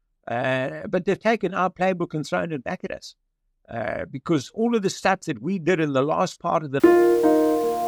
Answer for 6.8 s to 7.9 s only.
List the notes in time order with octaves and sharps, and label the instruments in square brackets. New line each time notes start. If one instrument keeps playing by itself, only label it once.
[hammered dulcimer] D#3 [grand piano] F4
[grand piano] D#4 [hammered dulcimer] F4
[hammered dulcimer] A#3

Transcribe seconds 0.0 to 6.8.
Uh, but they've taken our playbook and thrown it back at us. Uh, because all of the stuff that we did in the last part of the